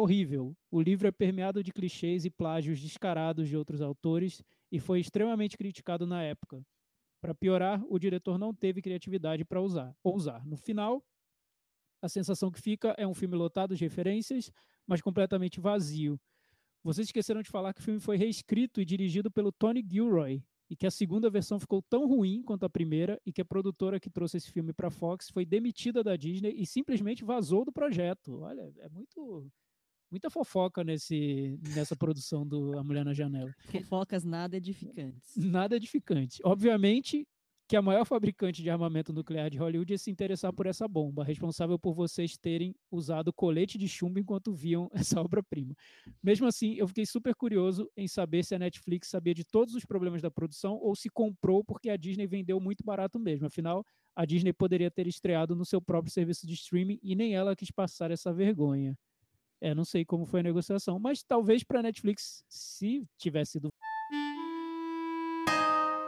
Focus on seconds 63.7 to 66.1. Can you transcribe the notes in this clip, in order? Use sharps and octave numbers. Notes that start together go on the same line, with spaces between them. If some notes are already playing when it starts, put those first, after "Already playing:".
A5
D4
E4
D#4 C5 D#5 G#5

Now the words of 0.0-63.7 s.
horrível. O livro é permeado de clichês e plágios descarados de outros autores e foi extremamente criticado na época. Para piorar, o diretor não teve criatividade para usar. Ousar. No final, a sensação que fica é um filme lotado de referências, mas completamente vazio. Vocês esqueceram de falar que o filme foi reescrito e dirigido pelo Tony Gilroy, e que a segunda versão ficou tão ruim quanto a primeira e que a produtora que trouxe esse filme para Fox foi demitida da Disney e simplesmente vazou do projeto. Olha, é muito muita fofoca nesse, nessa produção do A Mulher na Janela. Fofocas nada edificantes. Nada edificante. Obviamente que a maior fabricante de armamento nuclear de Hollywood ia se interessar por essa bomba, responsável por vocês terem usado colete de chumbo enquanto viam essa obra-prima. Mesmo assim, eu fiquei super curioso em saber se a Netflix sabia de todos os problemas da produção ou se comprou porque a Disney vendeu muito barato mesmo. Afinal, a Disney poderia ter estreado no seu próprio serviço de streaming e nem ela quis passar essa vergonha. É, não sei como foi a negociação, mas talvez para a Netflix, se tivesse sido